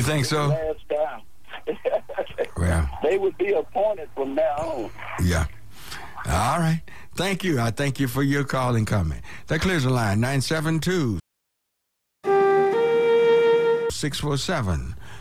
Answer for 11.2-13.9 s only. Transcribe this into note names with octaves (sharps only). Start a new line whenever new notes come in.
G4
A#4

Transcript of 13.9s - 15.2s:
647